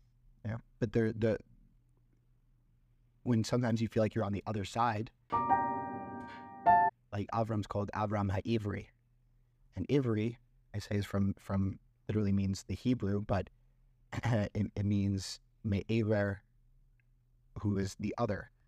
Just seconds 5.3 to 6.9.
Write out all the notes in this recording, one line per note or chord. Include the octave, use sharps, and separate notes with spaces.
A#5 D6
G5 A#5
F5 A5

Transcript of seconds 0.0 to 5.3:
Yeah, but there the when sometimes you feel like you're on the other side,